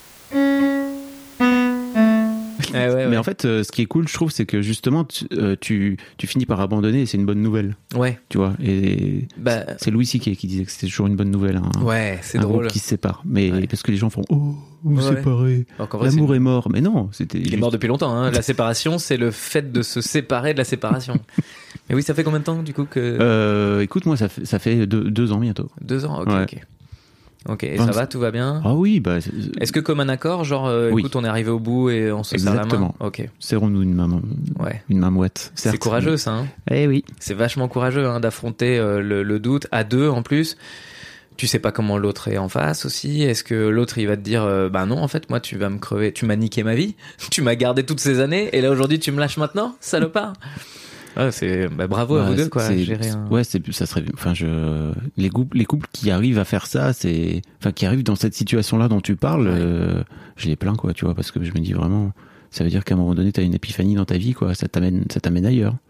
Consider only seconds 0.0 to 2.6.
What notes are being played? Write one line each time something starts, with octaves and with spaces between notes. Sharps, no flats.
C#4
B3
A3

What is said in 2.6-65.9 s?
Ouais, ouais, Mais en fait, ce qui est cool, je trouve, c'est que justement, tu, tu, tu finis par abandonner et c'est une bonne nouvelle, ouais, tu vois. Et bah, c'est Louis C.K. qui disait que c'était toujours une bonne nouvelle. Un, ouais, c'est drôle. qui se sépare. Mais parce que les gens font Oh, vous Ouais, c'est- L'amour est mort. Mais non, c'était. il est mort depuis longtemps. Hein. La séparation, c'est le fait de se séparer de la séparation. Mais oui, ça fait combien de temps du coup que Euh, écoute, moi, ça fait, ça fait deux, deux ans bientôt. deux ans. Ok, ouais. ok. Ok, et 20 ça va, tout va bien Ah oui, bah, c'est- Est-ce que comme un accord, genre, euh, Oui. écoute, on est arrivé au bout et on se serre la main Exactement. Ok, serrons-nous une maman, ouais. une mamouette. C'est certes. courageux ça, hein Eh oui. C'est vachement courageux hein, d'affronter euh, le, le doute à deux en plus. Tu sais pas comment l'autre est en face aussi. Est-ce que l'autre il va te dire euh, bah non en fait moi tu vas me crever, tu m'as niqué ma vie, tu m'as gardé toutes ces années et là aujourd'hui tu me lâches maintenant, salopard? Ouais, c'est bah, bravo à Ouais, vous deux quoi. c'est- gérer un- Ouais, c'est ça serait. Enfin, je les couples, les couples qui arrivent à faire ça, c'est enfin qui arrivent dans cette situation-là dont tu parles, Ouais. euh, je les plains quoi, tu vois, parce que je me dis vraiment, ça veut dire qu'à un moment donné, t'as une épiphanie dans ta vie, quoi. Ça t'amène, ça t'amène ailleurs.